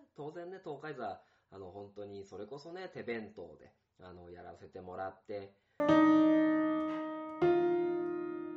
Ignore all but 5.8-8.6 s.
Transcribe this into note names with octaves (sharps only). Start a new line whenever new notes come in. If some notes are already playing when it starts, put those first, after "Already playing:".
Already playing: D4
D#4
F4